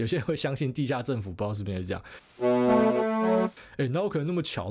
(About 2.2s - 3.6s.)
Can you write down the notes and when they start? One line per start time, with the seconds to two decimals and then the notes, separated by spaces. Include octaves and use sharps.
2.40 B2
2.68 A3
2.94 A3
3.22 F#3